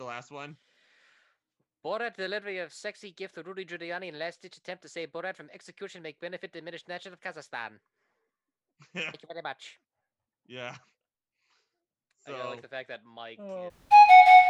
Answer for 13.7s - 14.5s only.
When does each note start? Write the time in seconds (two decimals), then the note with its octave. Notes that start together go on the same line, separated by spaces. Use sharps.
13.91 G#5
14.09 F#5
14.26 F#5